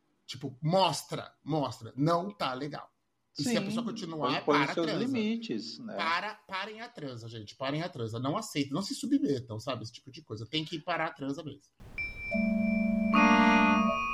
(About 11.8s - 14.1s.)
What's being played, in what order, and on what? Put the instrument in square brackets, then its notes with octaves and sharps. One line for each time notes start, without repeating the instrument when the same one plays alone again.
[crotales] D7
[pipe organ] G3 A3
[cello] A#3 [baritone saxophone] D4 [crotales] C#6 D#6 D#7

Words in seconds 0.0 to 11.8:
Tipo, mostra, mostra. Não tá legal. E se a Sim, pessoa continuar, para a seus transa. limites, né? Para, parem a transa, gente. Parem a transa. Não aceitem, não se submetam, sabe? Esse tipo de coisa. Tem que parar a transa mesmo.